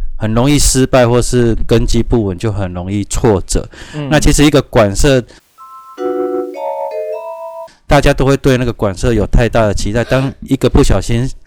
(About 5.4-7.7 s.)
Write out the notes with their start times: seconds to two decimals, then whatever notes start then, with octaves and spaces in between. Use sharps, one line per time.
5.58 C6 E6
5.97 D4 F4 F#4 B4 F#5 E6
6.54 C#5 D#5 F5 A5 A#5
6.91 A4 C5 D#5
7.13 E5 A#5 B5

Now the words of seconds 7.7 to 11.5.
大家都会对那个馆舍有太大的期待。当一个不小心